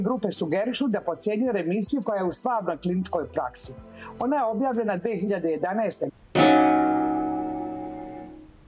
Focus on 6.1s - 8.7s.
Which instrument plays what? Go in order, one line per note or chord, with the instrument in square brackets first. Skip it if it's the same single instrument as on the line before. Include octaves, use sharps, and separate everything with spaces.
[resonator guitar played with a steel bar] A#2 F#3 [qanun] C#4 D#4 D#5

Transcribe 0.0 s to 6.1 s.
grupe sugerišu da pocijenju remisiju koja je u stvarnoj kliničkoj praksi. Ona je objavljena 2011.